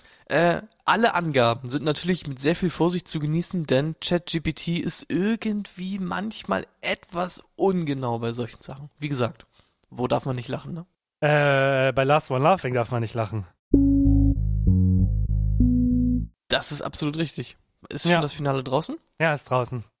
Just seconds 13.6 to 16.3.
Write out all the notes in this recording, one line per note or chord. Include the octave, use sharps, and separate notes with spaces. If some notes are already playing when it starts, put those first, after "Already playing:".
G#1 C#4
G#1
G#1
F#2
G#1
G#1
A1 B3
A1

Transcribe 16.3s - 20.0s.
Das ist absolut richtig. Ist Ja. schon das Finale draußen? Ja, ist draußen.